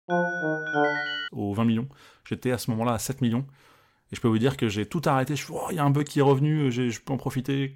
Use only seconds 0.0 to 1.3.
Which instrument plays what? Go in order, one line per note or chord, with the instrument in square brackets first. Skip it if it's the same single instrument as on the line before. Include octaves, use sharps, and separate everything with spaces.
[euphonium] F3 [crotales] F#6
[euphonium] D#3
[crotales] F#6
[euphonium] D3 [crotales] F6
[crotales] B6
A#6
F#7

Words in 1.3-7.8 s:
aux 20 millions. J'étais à ce moment-là à 7 millions. Et je peux vous dire que j'ai tout arrêté. Je suis, oh, il y a un bug qui est revenu, je peux en profiter,